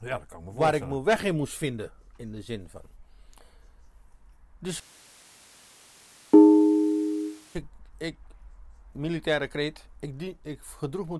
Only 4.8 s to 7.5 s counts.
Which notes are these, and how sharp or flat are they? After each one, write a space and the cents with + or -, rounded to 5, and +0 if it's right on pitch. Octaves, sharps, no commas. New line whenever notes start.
D#4 +0 G#4 +0